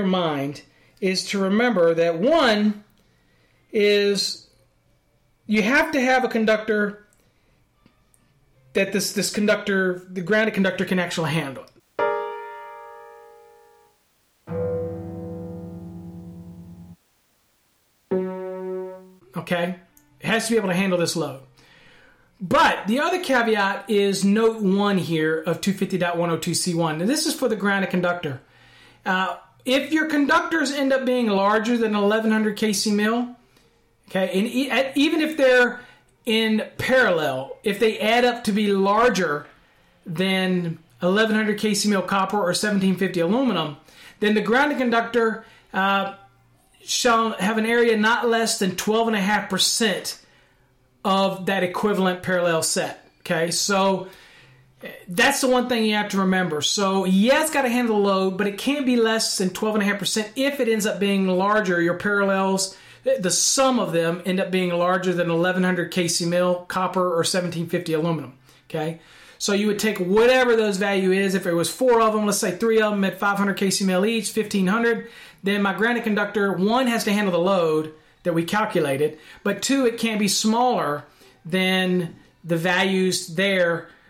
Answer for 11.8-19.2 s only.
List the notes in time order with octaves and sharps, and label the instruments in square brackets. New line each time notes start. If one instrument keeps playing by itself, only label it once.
[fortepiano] G#4 A#4 D5
[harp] A1 E2 G2 F3
[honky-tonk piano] F#3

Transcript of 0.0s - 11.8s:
mind is to remember that one is you have to have a conductor that this this conductor, the grounded conductor, can actually handle.